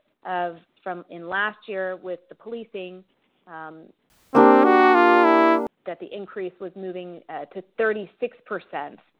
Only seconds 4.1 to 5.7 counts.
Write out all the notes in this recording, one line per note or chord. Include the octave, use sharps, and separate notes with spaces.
A#3 C4 D4 G4
F#4
F4
E4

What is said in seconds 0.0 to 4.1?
of from in last year with the policing, um,